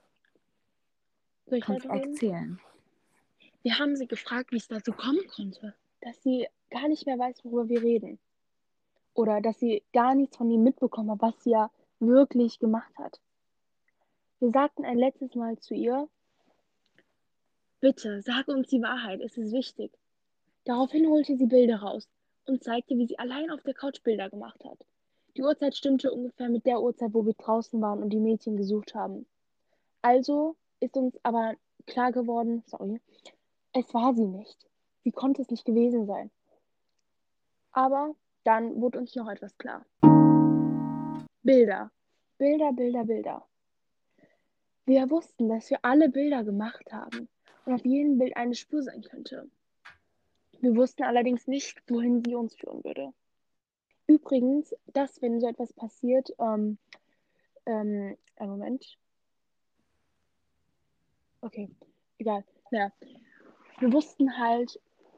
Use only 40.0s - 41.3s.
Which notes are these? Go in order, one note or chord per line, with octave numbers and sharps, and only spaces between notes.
D#3 A#3 C#4 D#4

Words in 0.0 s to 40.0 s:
Soll ich Kannst erzählen? Wir haben sie gefragt, wie es dazu kommen konnte, dass sie gar nicht mehr weiß, worüber wir reden. Oder dass sie gar nichts von ihm mitbekommen hat, was sie ja wirklich gemacht hat. Wir sagten ein letztes Mal zu ihr, bitte, sag uns die Wahrheit, es ist wichtig. Daraufhin holte sie Bilder raus und zeigte, wie sie allein auf der Couch Bilder gemacht hat. Die Uhrzeit stimmte ungefähr mit der Uhrzeit, wo wir draußen waren und die Mädchen gesucht haben. Also ist uns aber klar geworden, sorry, es war sie nicht. Sie konnte es nicht gewesen sein. Aber dann wurde uns noch etwas klar.